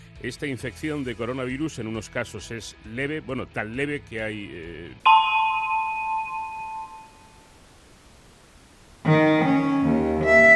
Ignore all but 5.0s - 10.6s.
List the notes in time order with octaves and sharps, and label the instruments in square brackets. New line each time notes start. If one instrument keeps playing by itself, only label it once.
[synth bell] A5 C6 D#7
[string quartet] D#3
C#4
D#2
E5